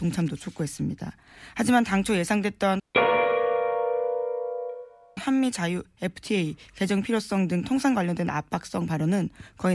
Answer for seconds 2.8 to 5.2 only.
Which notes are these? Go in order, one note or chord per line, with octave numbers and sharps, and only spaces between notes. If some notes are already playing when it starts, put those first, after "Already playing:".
A#4 B4 C#5 D5 F5 A#5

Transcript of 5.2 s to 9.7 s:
한미 자유 FTA 개정 필요성 등 통상 관련된 압박성 발언은 거의